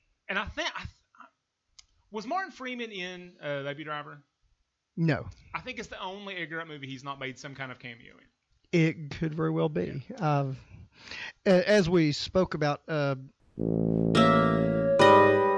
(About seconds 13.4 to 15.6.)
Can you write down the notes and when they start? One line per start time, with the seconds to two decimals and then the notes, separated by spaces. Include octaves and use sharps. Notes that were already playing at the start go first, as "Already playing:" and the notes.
13.59 A1
14.15 A#3 C#5 E5
14.99 G#2 G3 B4 D#5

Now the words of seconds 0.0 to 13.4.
and I think I, was Martin Freeman in uh, Baby Driver. No, I think it's the only Edgar Wright movie he's not made some kind of cameo in. it could very well be. Uh, as we spoke about uh,